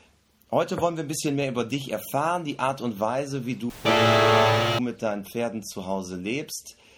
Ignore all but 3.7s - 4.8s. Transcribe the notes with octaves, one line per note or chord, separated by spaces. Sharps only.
A2 F4 G#4 D5 E5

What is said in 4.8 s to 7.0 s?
mit deinen Pferden zu Hause lebst.